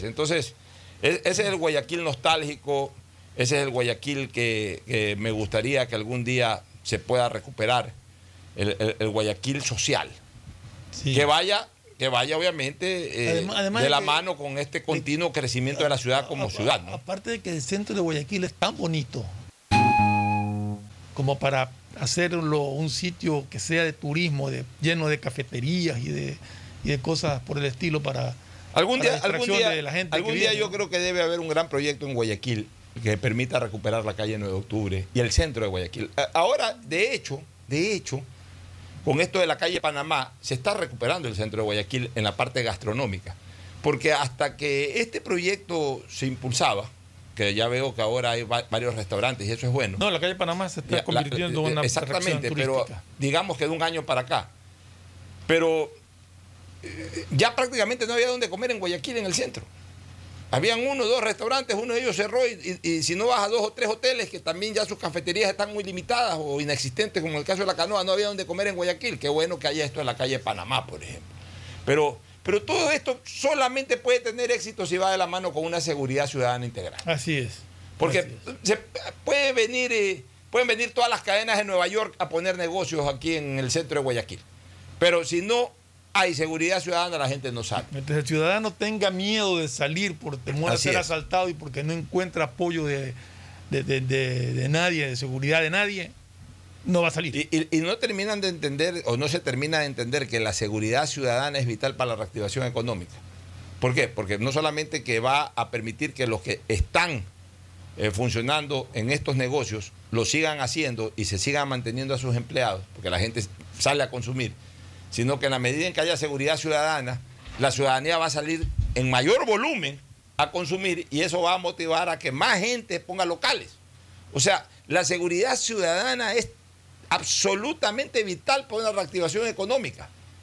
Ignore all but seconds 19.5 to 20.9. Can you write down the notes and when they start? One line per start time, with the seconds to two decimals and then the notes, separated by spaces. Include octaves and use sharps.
19.72 G#2 B2 G#5
19.99 G#2